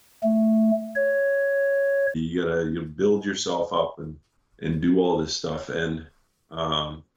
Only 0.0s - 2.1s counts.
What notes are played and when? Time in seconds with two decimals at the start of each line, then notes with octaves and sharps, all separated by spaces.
0.23 A3
0.96 C#5